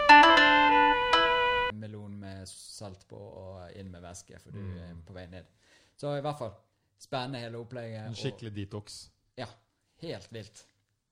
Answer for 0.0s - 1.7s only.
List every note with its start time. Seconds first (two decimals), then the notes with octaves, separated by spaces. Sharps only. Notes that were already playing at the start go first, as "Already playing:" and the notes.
Already playing: D5
0.09 D4
0.23 E4
0.30 C5
0.37 D4
0.72 B4
1.13 E4